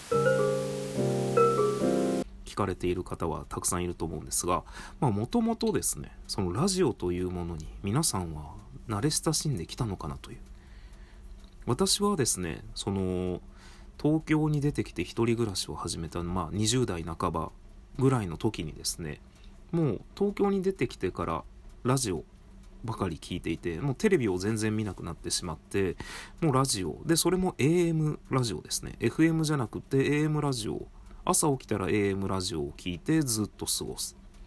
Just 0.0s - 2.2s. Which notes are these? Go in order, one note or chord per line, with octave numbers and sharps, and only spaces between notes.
C#3 G3 C#4 A#4
C5
G#4
C3 G3 A#3 F4
A#4
G#4
E3 G3 C4 F4